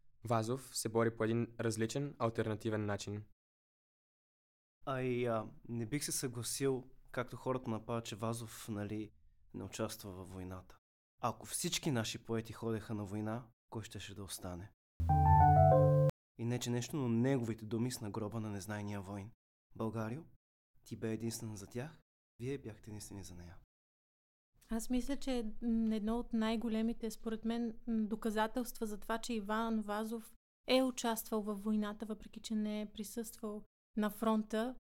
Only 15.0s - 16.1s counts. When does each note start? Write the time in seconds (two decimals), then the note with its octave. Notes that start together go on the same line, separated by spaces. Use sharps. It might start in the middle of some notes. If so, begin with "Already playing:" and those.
Already playing: E2
15.09 D3 G5
15.26 F#2 A5
15.40 D3 F#5
15.56 G2 E5
15.72 D3 C5